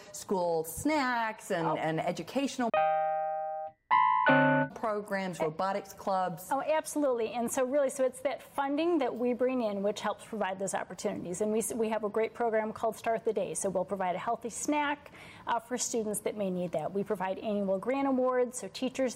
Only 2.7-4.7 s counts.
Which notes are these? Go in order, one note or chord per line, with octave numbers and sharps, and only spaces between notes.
D#5 G5
A5 B5 C6
D3 C4 C#5 D#5 A5 F#6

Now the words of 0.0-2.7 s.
school snacks and, oh. and educational